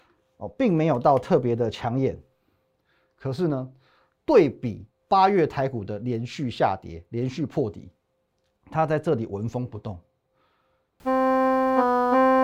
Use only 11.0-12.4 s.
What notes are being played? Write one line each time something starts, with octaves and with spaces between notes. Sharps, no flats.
C4
B3
C4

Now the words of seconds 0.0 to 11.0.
哦，并没有到特别的抢眼，可是呢，对比八月台股的连续下跌、连续破底，它在这里纹风不动，